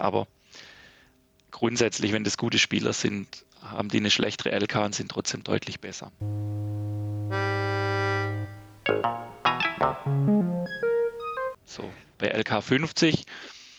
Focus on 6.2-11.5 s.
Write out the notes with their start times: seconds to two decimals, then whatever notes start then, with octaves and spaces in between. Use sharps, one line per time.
6.21 G#2
7.32 G3
8.86 G#1 C#5
9.04 A#2
9.45 B2 E3 G#5 A#5
9.60 E4 G#5 A5
9.81 D2 C3
10.06 C#3
10.28 G#3
10.41 F3
10.66 G#6
10.83 A#4
11.20 D#6
11.37 C5